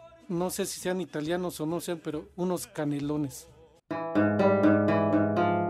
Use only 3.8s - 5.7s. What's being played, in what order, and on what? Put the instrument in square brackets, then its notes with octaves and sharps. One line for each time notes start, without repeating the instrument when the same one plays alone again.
[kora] E3
G#2
G3
G#2
E3
G#2
F3